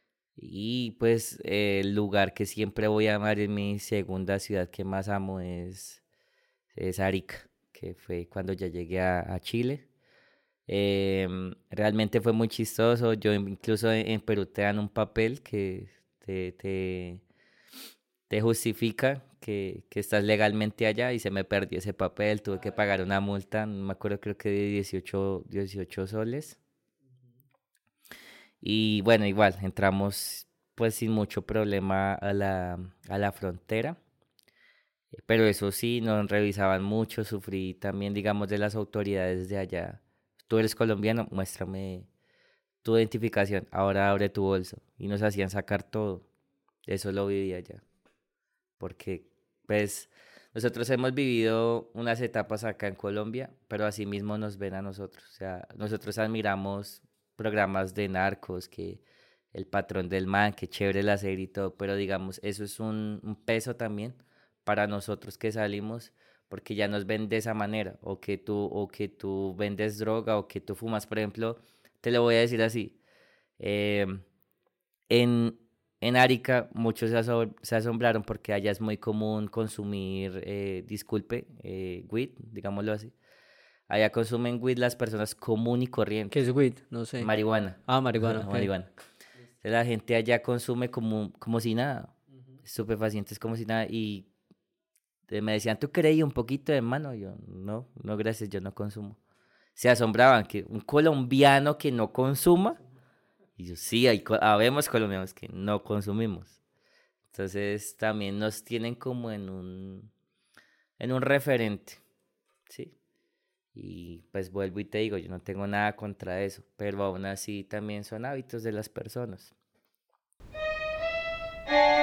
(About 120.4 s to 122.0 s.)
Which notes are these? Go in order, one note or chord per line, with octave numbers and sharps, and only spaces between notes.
D#5
E5
D4 C#5 F#5 G#5 A#6 C7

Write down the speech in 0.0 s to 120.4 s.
Y pues el lugar que siempre voy a amar en mi segunda ciudad que más amo es, es Arica, que fue cuando ya llegué a Chile. Em, realmente fue muy chistoso. Yo incluso en, Perú te dan un papel que te, te, te justifica que, que, estás legalmente allá y se me perdió ese papel. Tuve que pagar una multa, no me acuerdo, creo que de 18, 18 soles. Y bueno, igual, entramos pues sin mucho problema a la, a la frontera. Pero eso sí, nos revisaban mucho, sufrí también, digamos, de las autoridades de allá tú eres colombiano, muéstrame tu identificación, ahora abre tu bolso. Y nos hacían sacar todo. Eso lo vivía ya. Porque, pues, nosotros hemos vivido unas etapas acá en Colombia, pero así mismo nos ven a nosotros. O sea, nosotros admiramos programas de narcos, que el patrón del man, que chévere la serie y todo, pero digamos, eso es un, peso también para nosotros que salimos porque ya nos ven de esa manera, o que tú, o que tú vendes droga, o que tú fumas, por ejemplo, te lo voy a decir así. Em, en, en Arica muchos se, asombraron porque allá es muy común consumir, eh, disculpe, eh, weed, digámoslo así. Allá consumen weed las personas común y corriente. ¿Qué es weed? No sé. Marihuana. Ah, marihuana. marihuana. La gente allá consume como, como si nada. Estupefacientes como si nada. Y me decían, ¿tú creí un poquito de mano? Yo, no, no, gracias, yo no consumo. Se asombraban que un colombiano que no consuma. Y yo, sí, hay, habemos colombianos que no consumimos. Entonces también nos tienen como en un, en un referente, ¿sí? Y pues vuelvo y te digo, yo no tengo nada contra eso, pero aún así también son hábitos de las personas.